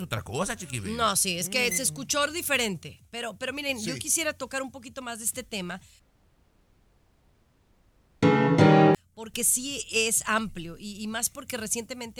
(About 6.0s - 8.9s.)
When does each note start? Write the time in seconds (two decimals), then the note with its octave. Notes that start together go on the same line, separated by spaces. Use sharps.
8.22 C#3 E3 A3
8.58 D#3 E3 G3 C#4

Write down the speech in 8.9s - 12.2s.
porque sí es amplio y, y más porque recientemente